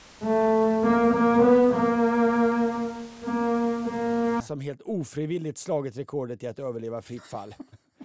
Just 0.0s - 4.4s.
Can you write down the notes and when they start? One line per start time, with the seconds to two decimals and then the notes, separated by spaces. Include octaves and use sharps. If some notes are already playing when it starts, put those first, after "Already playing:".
0.23 A3
0.83 A#3
1.14 A#3
1.43 B3
1.74 A#3
3.24 A#3
3.84 A#3